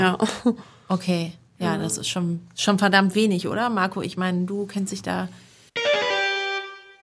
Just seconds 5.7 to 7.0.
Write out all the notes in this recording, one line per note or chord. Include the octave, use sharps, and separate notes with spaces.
A#4
D5
G#4
B4
G4